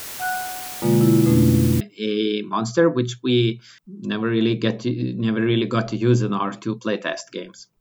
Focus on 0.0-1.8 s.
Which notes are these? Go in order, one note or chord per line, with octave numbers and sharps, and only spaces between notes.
F#5 F#6
B2 D3 G#3 A#3 F4
E4
F2 B2 A3 C#4 D4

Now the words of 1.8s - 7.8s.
a monster, which we never really get to never really got to use in our two playtest games.